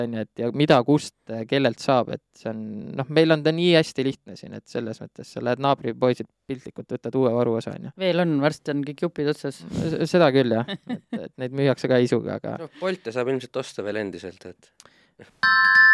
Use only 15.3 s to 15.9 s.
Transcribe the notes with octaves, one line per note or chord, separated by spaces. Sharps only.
C6 E6 G6 A6
G#6
A6